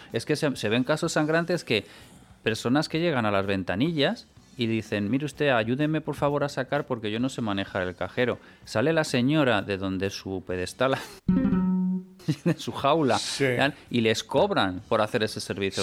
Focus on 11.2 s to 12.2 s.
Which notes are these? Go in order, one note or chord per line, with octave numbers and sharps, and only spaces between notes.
F#3
C4
G3
F#3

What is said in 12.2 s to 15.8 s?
de su jaula, y les cobran por hacer ese servicio.